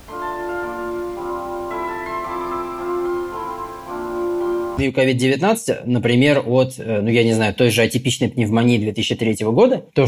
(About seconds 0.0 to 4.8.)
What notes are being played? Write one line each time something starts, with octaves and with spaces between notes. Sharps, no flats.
A3 D4 F4 C6
A5
F5
A#3 D4 F4
G3 C4 F4
A3 E4 E5
A5
C6
F3 C4 E4 D6
D6
E6
F3 C4 F4 D6
C6
A3 C4 E4
F3 A#3 D4 F4
G3 A#3 F4 C6